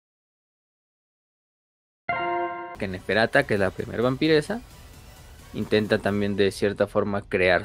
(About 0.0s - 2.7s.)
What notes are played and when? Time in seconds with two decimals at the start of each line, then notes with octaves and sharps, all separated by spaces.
2.09 F5
2.13 C5
2.16 A#5
2.19 F4